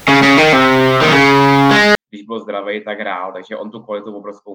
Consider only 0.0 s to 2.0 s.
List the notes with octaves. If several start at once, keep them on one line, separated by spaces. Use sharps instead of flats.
C#3
C#3
D#3
C3
D#3
C#3
G#3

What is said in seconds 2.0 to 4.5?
když byl zdravý, tak hrál, takže on tu kvalitu obrovskou